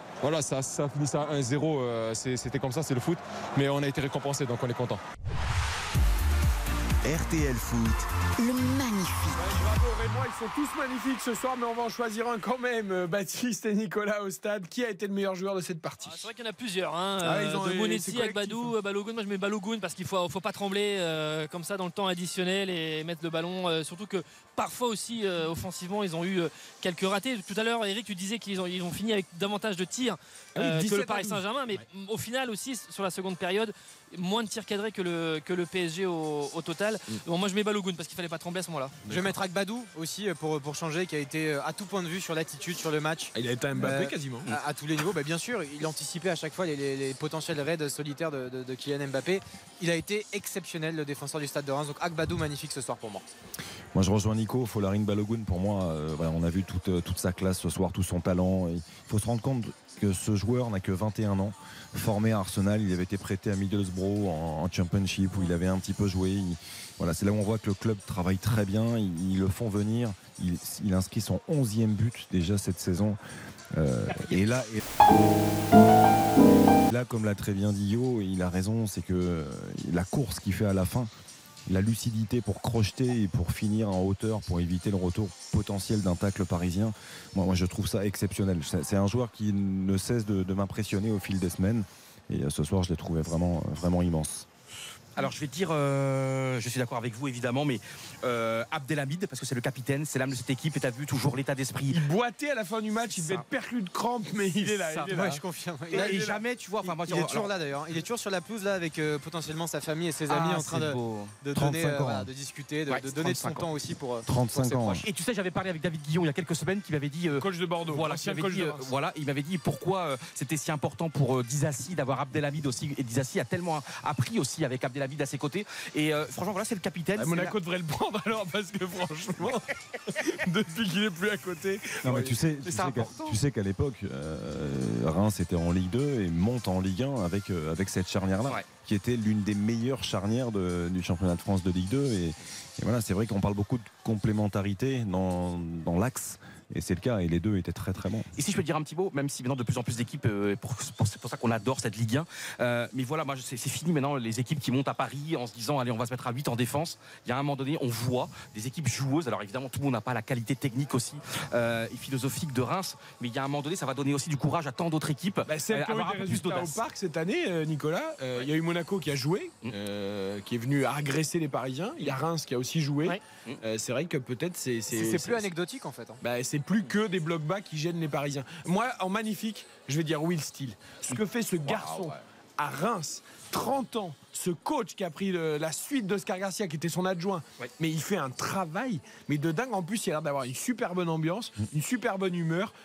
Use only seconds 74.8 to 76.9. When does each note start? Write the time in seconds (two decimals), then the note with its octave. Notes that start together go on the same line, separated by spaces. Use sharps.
75.00 G#5
75.08 G#2 E3 A3 G5
75.72 A2 E3 A3 F5
75.88 F#5
76.04 G5
76.36 F#2 D#3 G#3 B3 D4
76.68 G5